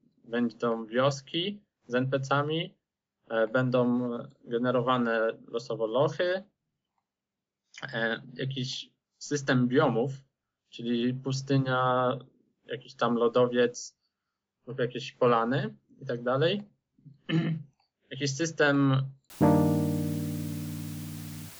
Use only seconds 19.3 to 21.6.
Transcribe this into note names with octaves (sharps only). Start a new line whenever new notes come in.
G2 D#3 A#3 D4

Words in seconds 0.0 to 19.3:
będą wioski z NPC-ami, będą generowane losowo lochy, jakiś system biomów, czyli pustynia, jakiś tam lodowiec lub jakieś polany i tak dalej. jakiś system